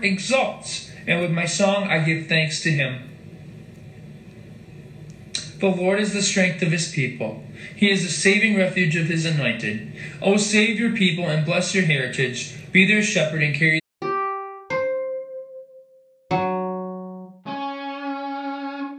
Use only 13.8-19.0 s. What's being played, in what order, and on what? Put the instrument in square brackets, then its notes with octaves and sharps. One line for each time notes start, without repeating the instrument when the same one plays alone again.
[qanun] G4
[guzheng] C5
F#3
[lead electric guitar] C#4 [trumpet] G#5